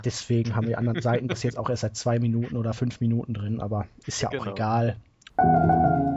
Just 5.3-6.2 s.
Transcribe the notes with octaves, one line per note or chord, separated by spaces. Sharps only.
E2 F#5
F5
E2
F#5
C#3 F5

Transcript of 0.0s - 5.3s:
deswegen haben die anderen Seiten das jetzt auch erst seit zwei Minuten oder fünf Minuten drin, aber ist ja auch Genau. egal.